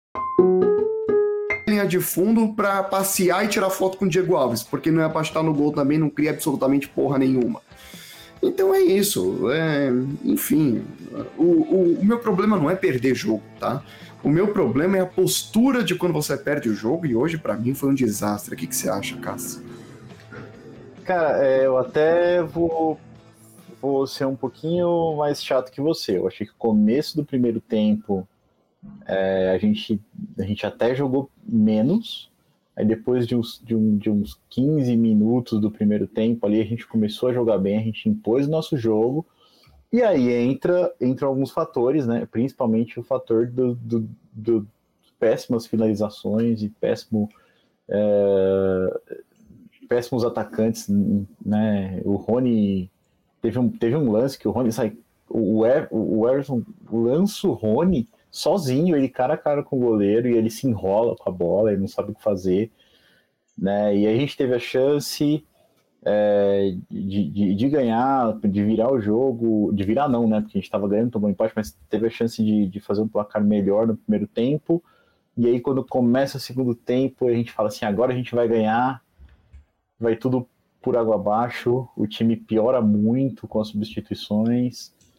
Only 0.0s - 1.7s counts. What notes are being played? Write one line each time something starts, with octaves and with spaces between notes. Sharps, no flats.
C6
F#3
G#4
A4
G#4
C7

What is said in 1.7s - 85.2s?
linha de fundo para passear e tirar foto com o Diego Alves, porque não é para chutar no gol também, não cria absolutamente porra nenhuma. Então é isso. É, enfim, o, o, o, meu problema não é perder jogo, tá? O meu problema é a postura de quando você perde o jogo, e hoje para mim foi um desastre. O que, que você acha, Cássio? Cara, é, eu até vou vou ser um pouquinho mais chato que você. Eu achei que o começo do primeiro tempo é, a, gente, a gente até jogou menos. Aí depois de uns, de, um, de uns 15 minutos do primeiro tempo ali, a gente começou a jogar bem, a gente impôs o nosso jogo. E aí entra, entra alguns fatores, né? Principalmente o fator do, do, do péssimas finalizações e péssimo é, péssimos atacantes, né? O Rony Teve um, teve um lance que o Rony sai. O, er, o Everson lança o Rony sozinho, ele cara a cara com o goleiro e ele se enrola com a bola, ele não sabe o que fazer. Né? E a gente teve a chance é, de, de, de, ganhar, de virar o jogo, de virar não, né? Porque a gente estava ganhando, tomou empate, mas teve a chance de, de fazer um placar melhor no primeiro tempo. E aí, quando começa o segundo tempo, a gente fala assim: agora a gente vai ganhar, vai tudo por água abaixo, o time piora muito com as substituições.